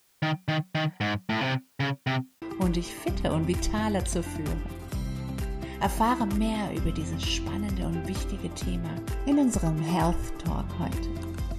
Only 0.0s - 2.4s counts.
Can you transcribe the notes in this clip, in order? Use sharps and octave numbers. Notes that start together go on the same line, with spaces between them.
D#3
D#3
D#3
G#2
A2
C3
C#3
C3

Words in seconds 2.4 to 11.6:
und dich fitter und vitaler zu führen? Erfahre mehr über dieses spannende und wichtige Thema in unserem Health Talk heute.